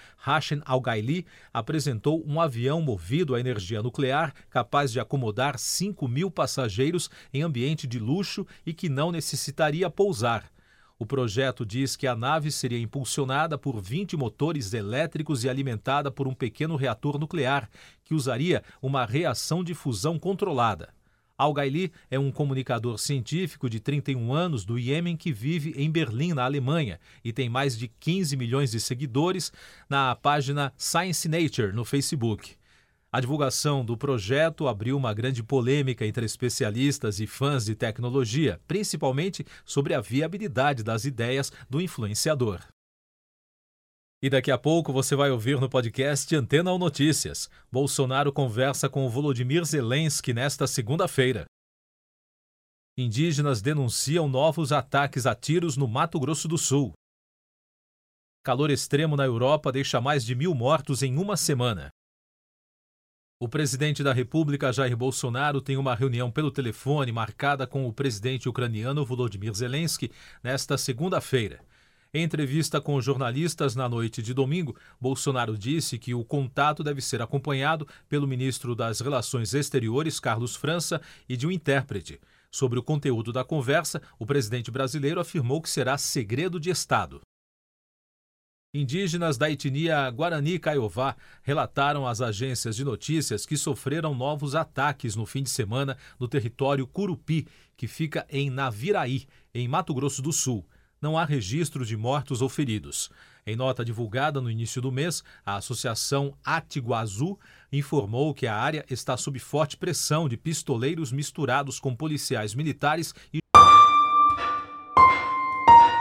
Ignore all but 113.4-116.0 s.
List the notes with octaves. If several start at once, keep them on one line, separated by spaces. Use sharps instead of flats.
D6
C6
A#5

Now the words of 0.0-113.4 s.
Hashem Al-Gaili, apresentou um avião movido a energia nuclear capaz de acomodar 5 mil passageiros em ambiente de luxo e que não necessitaria pousar. O projeto diz que a nave seria impulsionada por 20 motores elétricos e alimentada por um pequeno reator nuclear, que usaria uma reação de fusão controlada. Al-Gaili é um comunicador científico de 31 anos do Iêmen que vive em Berlim, na Alemanha, e tem mais de 15 milhões de seguidores na página Science Nature no Facebook. A divulgação do projeto abriu uma grande polêmica entre especialistas e fãs de tecnologia, principalmente sobre a viabilidade das ideias do influenciador. E daqui a pouco você vai ouvir no podcast Antena ou Notícias. Bolsonaro conversa com Volodymyr Zelensky nesta segunda-feira. Indígenas denunciam novos ataques a tiros no Mato Grosso do Sul. Calor extremo na Europa deixa mais de mil mortos em uma semana. O presidente da República, Jair Bolsonaro, tem uma reunião pelo telefone marcada com o presidente ucraniano Volodymyr Zelensky nesta segunda-feira. Em entrevista com jornalistas na noite de domingo, Bolsonaro disse que o contato deve ser acompanhado pelo ministro das Relações Exteriores, Carlos França, e de um intérprete. Sobre o conteúdo da conversa, o presidente brasileiro afirmou que será segredo de Estado. Indígenas da etnia Guarani Caiová relataram às agências de notícias que sofreram novos ataques no fim de semana no território Curupi, que fica em Naviraí, em Mato Grosso do Sul não há registro de mortos ou feridos. Em nota divulgada no início do mês, a Associação Atiguazu informou que a área está sob forte pressão de pistoleiros misturados com policiais militares e